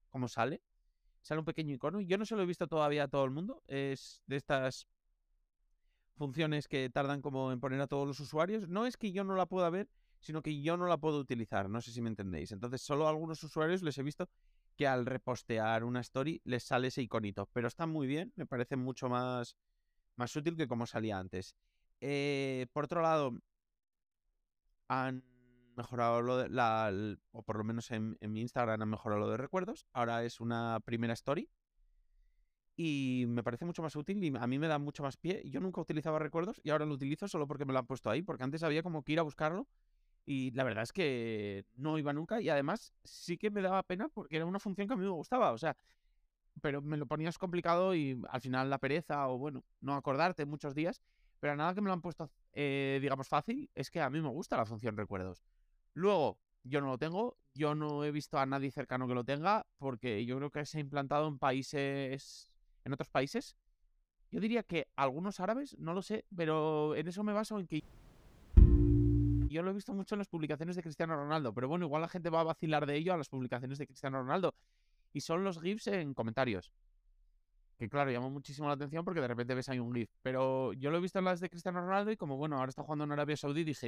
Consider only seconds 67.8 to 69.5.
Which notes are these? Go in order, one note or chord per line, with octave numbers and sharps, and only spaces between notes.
A#1 F4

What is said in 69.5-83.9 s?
yo lo he visto mucho en las publicaciones de Cristiano Ronaldo. Pero bueno, igual la gente va a vacilar de ello a las publicaciones de Cristiano Ronaldo. Y son los GIFs en comentarios. que claro, llamó muchísimo la atención porque de repente ves ahí un GIF. Pero yo lo he visto en las de Cristiano Ronaldo y como bueno, ahora está jugando en Arabia Saudí, dije,